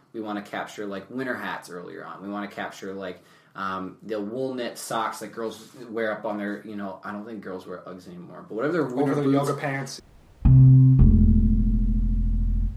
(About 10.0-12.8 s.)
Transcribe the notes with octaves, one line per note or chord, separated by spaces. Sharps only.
C3
E1 A2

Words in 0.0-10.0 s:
We want to capture like winter hats earlier on. We want to capture like um, the wool knit socks that girls wear up on their, you know, I don't think girls wear Uggs anymore, but whatever their winter Over the boots, yoga pants.